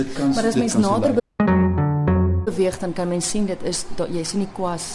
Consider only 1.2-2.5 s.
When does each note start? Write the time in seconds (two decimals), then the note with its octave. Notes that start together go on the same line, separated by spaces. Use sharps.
1.40 G#3
1.47 F2 F#3
1.78 D3
2.07 F2 F#3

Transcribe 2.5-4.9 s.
beweeg dan kan mens sien dit is da- jy sien die kwas.